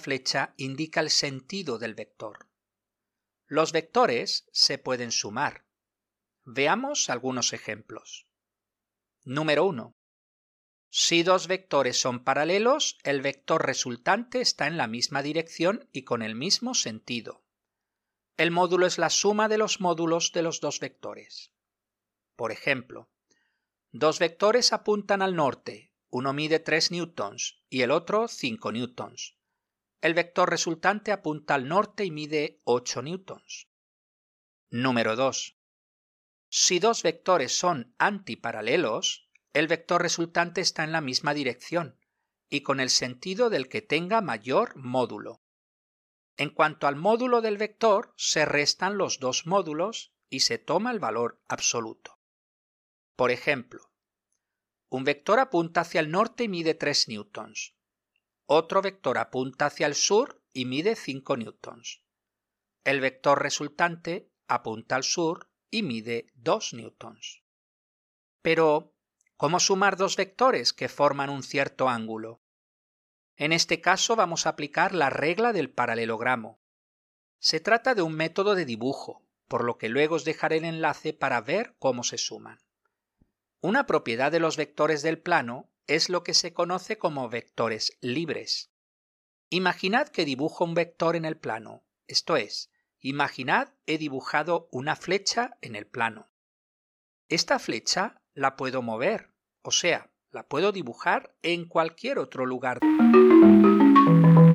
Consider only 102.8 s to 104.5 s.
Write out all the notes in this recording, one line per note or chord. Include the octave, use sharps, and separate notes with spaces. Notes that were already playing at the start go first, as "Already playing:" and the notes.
D#4
A#3
F#4
E4
G#3
G4
C#4
C#6
E3
E3
E3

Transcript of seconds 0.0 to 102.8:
flecha indica el sentido del vector. Los vectores se pueden sumar. Veamos algunos ejemplos. Número 1. Si dos vectores son paralelos, el vector resultante está en la misma dirección y con el mismo sentido. El módulo es la suma de los módulos de los dos vectores. Por ejemplo, dos vectores apuntan al norte, uno mide 3 newtons y el otro 5 newtons. El vector resultante apunta al norte y mide 8 newtons. Número 2. Si dos vectores son antiparalelos, el vector resultante está en la misma dirección y con el sentido del que tenga mayor módulo. En cuanto al módulo del vector, se restan los dos módulos y se toma el valor absoluto. Por ejemplo, un vector apunta hacia el norte y mide 3 newtons. Otro vector apunta hacia el sur y mide 5 newtons. El vector resultante apunta al sur y mide 2 newtons. Pero, ¿cómo sumar dos vectores que forman un cierto ángulo? En este caso vamos a aplicar la regla del paralelogramo. Se trata de un método de dibujo, por lo que luego os dejaré el enlace para ver cómo se suman. Una propiedad de los vectores del plano es lo que se conoce como vectores libres. Imaginad que dibujo un vector en el plano, esto es, Imaginad he dibujado una flecha en el plano. Esta flecha la puedo mover, o sea, la puedo dibujar en cualquier otro lugar